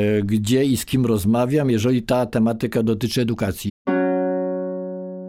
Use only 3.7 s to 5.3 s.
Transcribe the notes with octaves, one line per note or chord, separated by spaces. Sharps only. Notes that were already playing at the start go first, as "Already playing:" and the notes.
F#3 C#4 F#4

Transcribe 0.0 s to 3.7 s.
gdzie i z kim rozmawiam, jeżeli ta tematyka dotyczy edukacji.